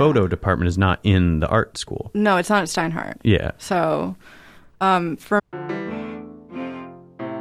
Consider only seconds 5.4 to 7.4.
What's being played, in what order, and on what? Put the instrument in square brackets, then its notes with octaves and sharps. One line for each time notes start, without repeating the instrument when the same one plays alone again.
[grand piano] D3 F3
E3 G3
[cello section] E2 D3 A3 D4
F2 C3 F3 C4 F4
[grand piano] A2 C3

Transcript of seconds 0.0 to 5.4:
photo department is not in the art school. No, it's not at Steinhardt. Yeah. So, um, for